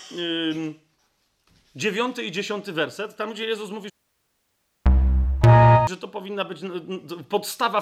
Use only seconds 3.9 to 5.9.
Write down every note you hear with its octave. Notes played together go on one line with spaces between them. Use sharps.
C2
A#2 D#5 G#5 A#5